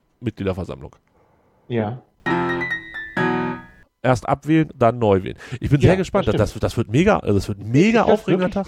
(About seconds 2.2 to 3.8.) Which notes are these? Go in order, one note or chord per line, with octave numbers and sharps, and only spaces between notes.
F2 C3 F3 A#6
A#6
B6
A#6
A6
E2 B2 F#3 G#6